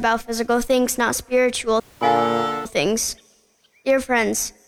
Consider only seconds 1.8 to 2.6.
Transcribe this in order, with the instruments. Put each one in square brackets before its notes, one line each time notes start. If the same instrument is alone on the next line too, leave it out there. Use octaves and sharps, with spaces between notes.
[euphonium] A#2 [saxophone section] D3 A4 [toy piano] F5 G#5 B5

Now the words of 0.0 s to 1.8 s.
about physical things, not spiritual